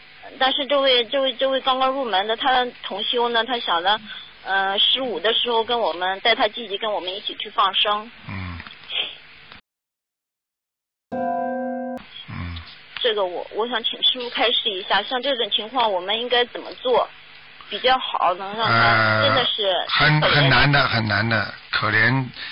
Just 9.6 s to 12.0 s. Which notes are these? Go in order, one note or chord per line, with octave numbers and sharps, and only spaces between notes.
B3 C5 F5 D6